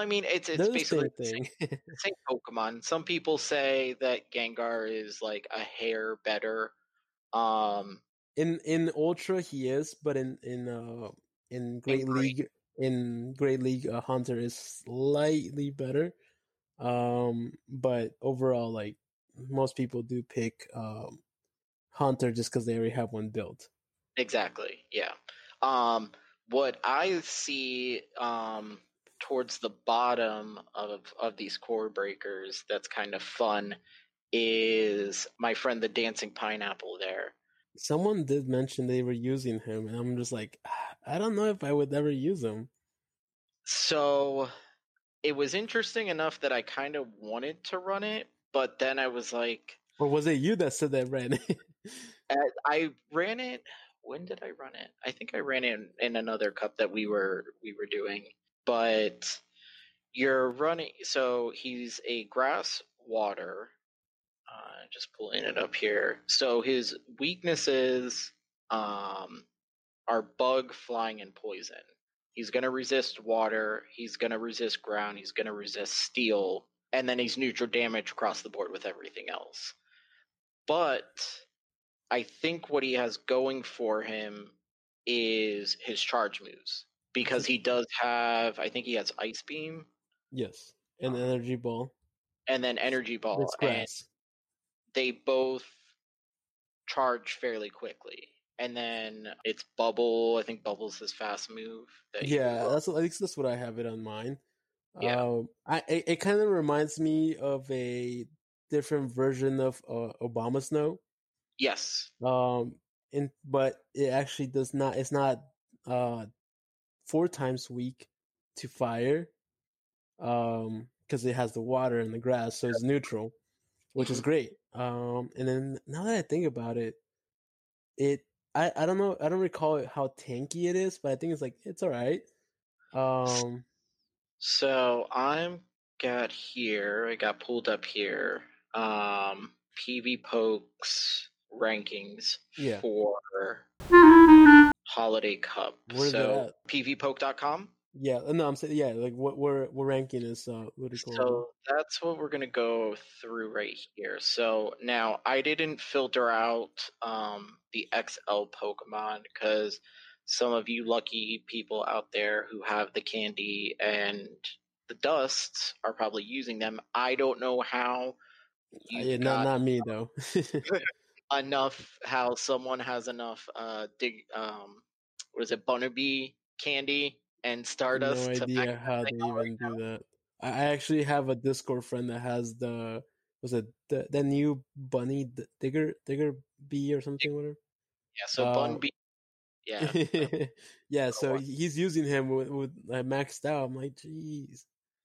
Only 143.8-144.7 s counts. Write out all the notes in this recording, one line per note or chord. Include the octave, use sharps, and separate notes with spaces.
F4
D#4
E4
D#4
D4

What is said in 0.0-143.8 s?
I mean, it's it's basically the same, same Pokemon. Some people say that Gengar is like a hair better. Um, in in Ultra he is, but in in uh in Great in League in Great League uh, Haunter is slightly better. Um, but overall, like most people do pick um, Haunter just because they already have one built. Exactly. Yeah. Um, what I see um, towards the bottom of of these core breakers that's kind of fun is my friend the dancing pineapple there Someone did mention they were using him, and I'm just like, I don't know if I would ever use him. So it was interesting enough that I kind of wanted to run it, but then I was like, or was it you that said that ran it? I ran it. When did I run it? I think I ran it in, in another cup that we were we were doing. But you're running. So he's a grass water uh, just pulling it up here. So his weaknesses um, are bug, flying, and poison. He's going to resist water. He's going to resist ground. He's going to resist steel. And then he's neutral damage across the board with everything else. But I think what he has going for him is his charge moves. Because he does have, I think he has Ice Beam. Yes. And um, Energy Ball. And then Energy Ball. And they both charge fairly quickly. And then it's Bubble. I think Bubble's his fast move. yeah, that's at least that's what I have it on mine. Yeah. Um, I it, it kind of reminds me of a different version of uh, Abomasnow. Yes. Um, and but it actually does not. It's not uh four times weak to fire. Um, because it has the water and the grass, so it's neutral, which is mm-hmm. great. Um, and then now that I think about it, it I, I don't know I don't recall how tanky it is, but I think it's like it's all right. Um, so I'm got here. I got pulled up here. Um, PvPoke's rankings yeah. for